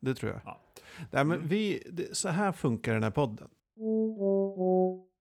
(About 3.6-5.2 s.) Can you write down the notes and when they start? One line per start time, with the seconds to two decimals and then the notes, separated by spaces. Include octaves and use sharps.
3.79 A3
4.18 G3
4.57 F#3